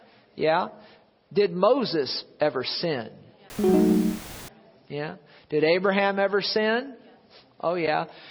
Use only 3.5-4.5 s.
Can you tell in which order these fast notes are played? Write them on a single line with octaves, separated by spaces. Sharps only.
G#3 F#4 F#3 D#4 A3